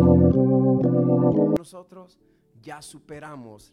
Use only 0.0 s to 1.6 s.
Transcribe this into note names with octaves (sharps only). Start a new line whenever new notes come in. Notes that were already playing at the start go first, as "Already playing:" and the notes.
Already playing: F2 C3 F3 B3 D4
C3 G3 C4
C3 F3 B3 D4
D#3 G#3 B3 D4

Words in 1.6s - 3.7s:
nosotros ya superamos